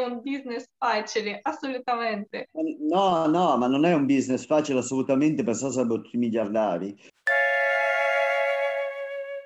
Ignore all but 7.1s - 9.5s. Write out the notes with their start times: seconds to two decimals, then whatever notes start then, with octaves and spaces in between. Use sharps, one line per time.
7.27 C#5 E5 F5 G#5 A6